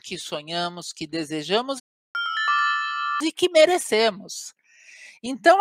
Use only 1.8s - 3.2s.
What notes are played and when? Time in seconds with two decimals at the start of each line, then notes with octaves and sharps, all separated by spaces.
2.15 F6
2.26 E6
2.37 A6
2.48 D6
2.59 A6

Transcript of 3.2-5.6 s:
e que merecemos. Então